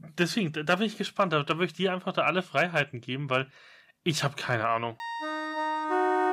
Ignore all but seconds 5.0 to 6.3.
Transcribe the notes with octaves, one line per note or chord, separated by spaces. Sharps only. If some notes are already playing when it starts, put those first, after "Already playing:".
Already playing: A#5
D#4
D#4
F#4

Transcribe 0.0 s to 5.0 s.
deswegen, da bin ich gespannt. Da, da würde ich dir einfach da alle Freiheiten geben, weil ich habe keine Ahnung.